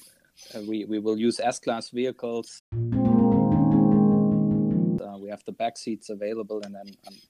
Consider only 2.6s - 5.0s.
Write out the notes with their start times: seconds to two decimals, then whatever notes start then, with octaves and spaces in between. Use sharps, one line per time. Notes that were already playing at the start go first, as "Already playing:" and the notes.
2.72 A#2
2.92 G#3 C4
3.05 A#3
3.12 G#3
3.18 C4
3.32 D#3 C4
3.52 D#3 C#4
3.71 G#3 C4
3.91 G#3
4.11 D#3
4.31 D#3
4.51 C#3 A#3
4.71 F3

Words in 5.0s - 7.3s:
Uh, we have the back seats available, and then um,